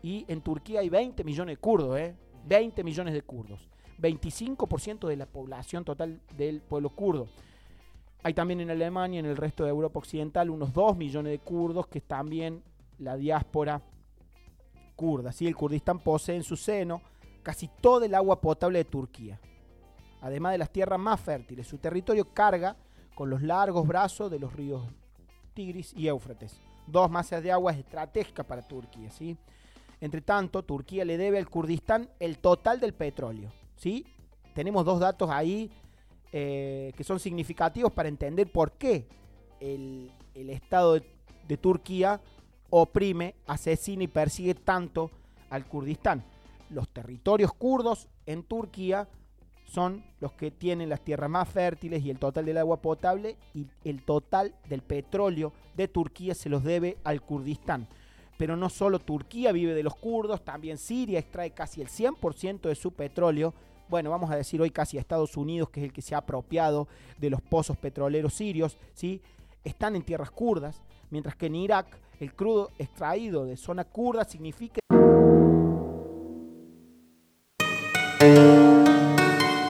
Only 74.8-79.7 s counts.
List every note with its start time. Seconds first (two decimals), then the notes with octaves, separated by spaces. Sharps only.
74.91 E2 F#3 A#3 D#4
77.60 D#5
77.95 F#5
78.20 D3
78.36 A#3
78.86 D#4
79.18 F#4
79.40 C6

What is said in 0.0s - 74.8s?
y en Turquía hay 20 millones de kurdos, ¿eh? 20 millones de kurdos, 25% de la población total del pueblo kurdo. Hay también en Alemania y en el resto de Europa Occidental unos 2 millones de kurdos que es también la diáspora kurda. ¿sí? El Kurdistán posee en su seno casi todo el agua potable de Turquía, además de las tierras más fértiles. Su territorio carga con los largos brazos de los ríos Tigris y Éufrates, dos masas de aguas estratégicas para Turquía. ¿sí? Entre tanto, Turquía le debe al Kurdistán el total del petróleo. ¿Sí? Tenemos dos datos ahí eh, que son significativos para entender por qué el, Estado de, de Turquía oprime, asesina y persigue tanto al Kurdistán. Los territorios kurdos en Turquía son los que tienen las tierras más fértiles y el total del agua potable y el total del petróleo de Turquía se los debe al Kurdistán. Pero no solo Turquía vive de los kurdos, también Siria extrae casi el 100% de su petróleo. Bueno, vamos a decir hoy casi a Estados Unidos, que es el que se ha apropiado de los pozos petroleros sirios, ¿sí? están en tierras kurdas, mientras que en Irak el crudo extraído de zona kurda significa